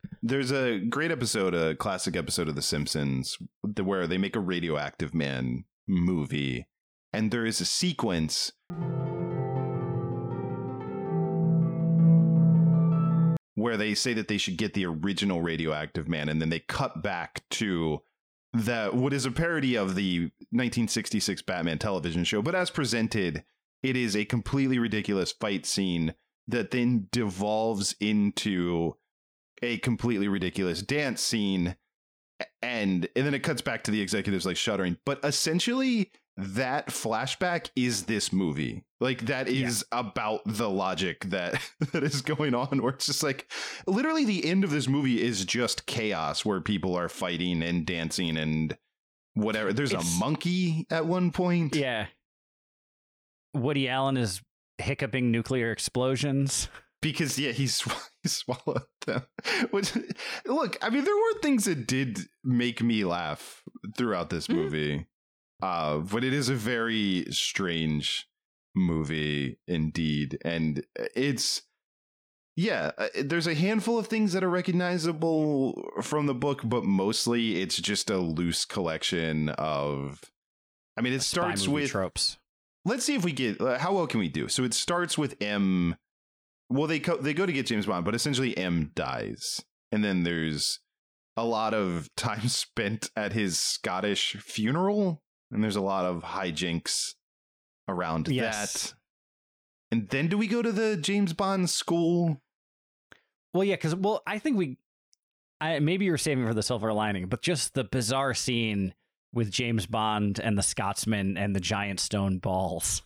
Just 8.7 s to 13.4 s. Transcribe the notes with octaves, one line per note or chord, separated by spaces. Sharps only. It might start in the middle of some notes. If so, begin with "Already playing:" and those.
Already playing: F3 G4
C3 A4
F3
A4
C3
G4
C3
C4 A4
A#2
A4
A#2
C4
G3 A#4
G3
C4
A4
G3
E3 G4
A3
C3
E3
A3
E3
A3
C3
C3 A4
A3 D5
A3 E5
E3 A5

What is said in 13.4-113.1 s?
where they say that they should get the original radioactive man, and then they cut back to that what is a parody of the 1966 Batman television show, but as presented, it is a completely ridiculous fight scene that then devolves into a completely ridiculous dance scene. And and then it cuts back to the executives like shuddering. But essentially that flashback is this movie like that is about the logic that that is going on where it's just like literally the end of this movie is just chaos where people are fighting and dancing and whatever there's It's- a monkey at one point Yeah. Woody Allen is hiccuping nuclear explosions. because yeah he, sw- he swallowed them which look i mean there were things that did make me laugh throughout this Mhm. movie uh but it is a very strange movie indeed. And it's yeah uh, there's a handful of things that are recognizable from the book but mostly it's just a loose collection of i mean it starts with tropes. let's see if we get uh, how well can we do? So it starts with m well they co- they go to get james bond but essentially m dies. And then there's a lot of time spent at his scottish funeral and there's a lot of hijinks around Yes. that and then do we go to the james bond school Well, yeah, because well, I think we, I maybe you're saving for the silver lining, but just the bizarre scene with James Bond and the Scotsman and the giant stone balls.